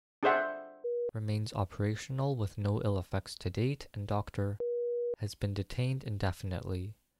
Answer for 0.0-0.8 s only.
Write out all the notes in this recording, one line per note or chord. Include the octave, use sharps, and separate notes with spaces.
D4 G#4 A4 C5 E5 F#5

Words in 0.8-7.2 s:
remains operational with no ill effects to date, and Dr. has been detained indefinitely.